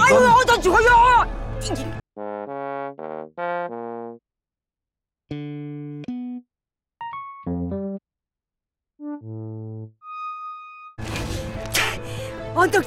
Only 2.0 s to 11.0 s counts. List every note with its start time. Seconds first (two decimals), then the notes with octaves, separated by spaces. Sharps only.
2.17 G#2
2.46 C#3
2.98 D#2
3.38 F3
3.68 A#2
5.31 D3
6.08 B3
7.01 A#5
7.13 C#6
7.47 F2
7.71 G3
8.99 D4
9.21 A2
10.01 D#6